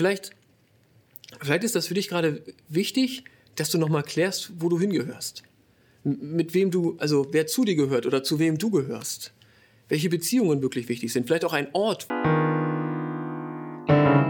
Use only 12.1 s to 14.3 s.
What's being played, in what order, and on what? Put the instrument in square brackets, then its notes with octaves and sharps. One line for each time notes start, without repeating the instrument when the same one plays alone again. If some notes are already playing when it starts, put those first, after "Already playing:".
Already playing: [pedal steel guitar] B3 D4 F4 G#4 B4
[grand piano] D#3
[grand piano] D3 [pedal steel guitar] D#3 G3 C4 E4
[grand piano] C#3